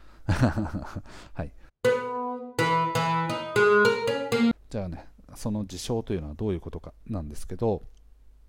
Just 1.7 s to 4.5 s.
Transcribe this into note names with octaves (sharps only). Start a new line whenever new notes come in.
B3
E3
E3
D#4
G#3
A#4
C#4
A#3